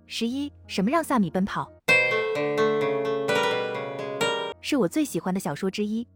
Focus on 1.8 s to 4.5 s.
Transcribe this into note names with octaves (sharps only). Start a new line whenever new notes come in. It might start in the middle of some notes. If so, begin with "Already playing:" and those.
B2 C5
A3
D3
A3
C#3
A3
G3 B4
A#4
B4
B2
C#3
G#3
G3 A#4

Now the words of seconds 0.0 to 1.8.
十一，什么让萨米奔跑？